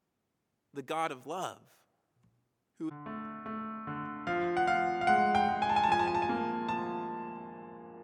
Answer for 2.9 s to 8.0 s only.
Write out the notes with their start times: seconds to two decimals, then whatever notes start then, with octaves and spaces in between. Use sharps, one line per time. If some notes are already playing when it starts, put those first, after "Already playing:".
Already playing: D3
3.06 A3
3.46 A3
3.87 D3
4.27 F3 F5
4.57 F#5
4.67 F3 F5
5.01 F5
5.07 G#3 F#5
5.35 G5
5.48 G#3
5.62 G#5
5.69 A5
5.76 G#5
5.84 A5
5.89 F3 G#5
5.99 A5
6.07 G#5
6.15 A5
6.22 G#5
6.29 A#3
6.68 F3 A5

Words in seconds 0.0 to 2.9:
the God of love, who